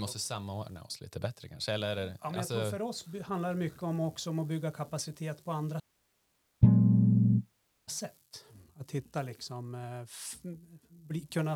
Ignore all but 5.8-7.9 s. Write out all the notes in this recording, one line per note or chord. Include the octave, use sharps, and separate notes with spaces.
A#2 F#3 G#3 B3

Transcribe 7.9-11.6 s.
sätt. Att hitta liksom, eh, bli, kunna